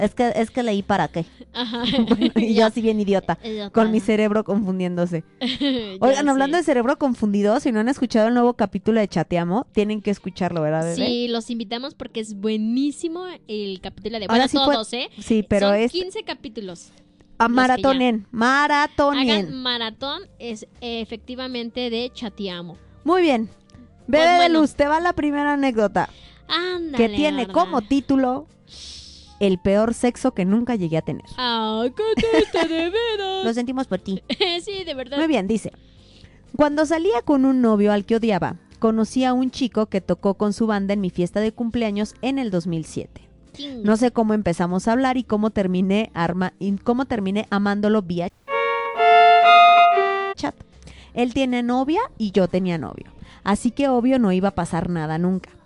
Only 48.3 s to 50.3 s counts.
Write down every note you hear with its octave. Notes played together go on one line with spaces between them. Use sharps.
A#4 C#5
A4 F5
F5 D#6
G4